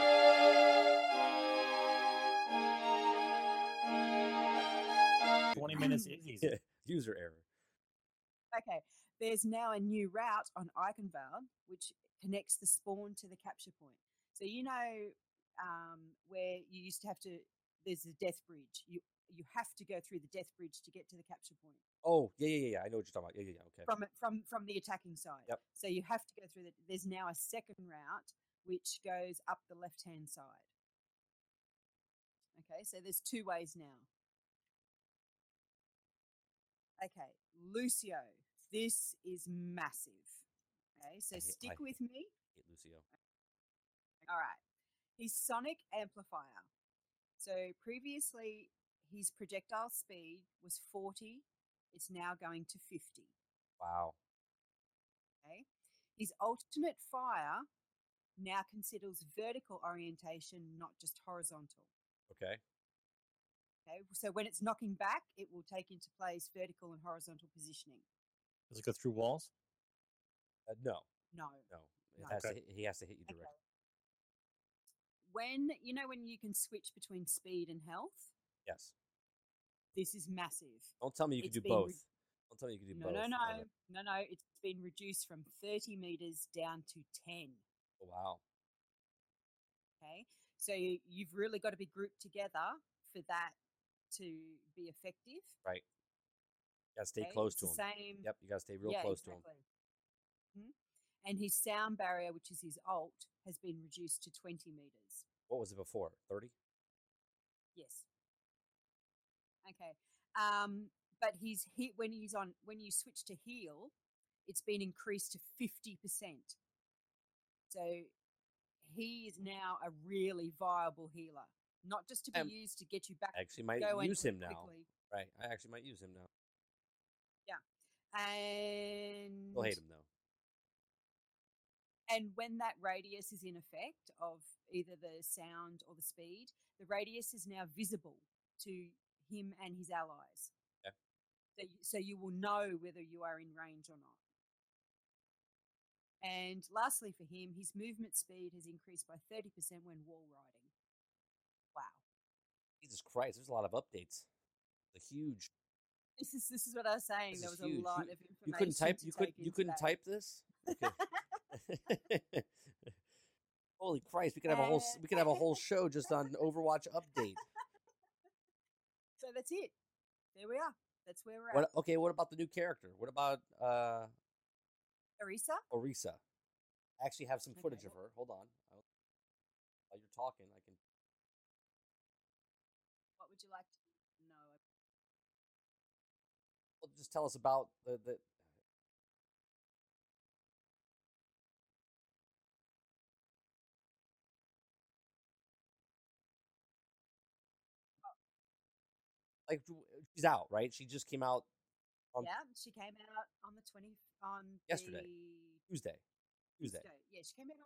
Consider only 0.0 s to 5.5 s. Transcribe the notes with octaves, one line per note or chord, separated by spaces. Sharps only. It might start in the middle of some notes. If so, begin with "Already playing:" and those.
Already playing: D4 G#4 F5
C4 D#4 G4 G#5
A#3 D#4 G#4 G#5
A#5
G#5
A#3 D#4 G#4
G5
G#5
A#3 D#4 F5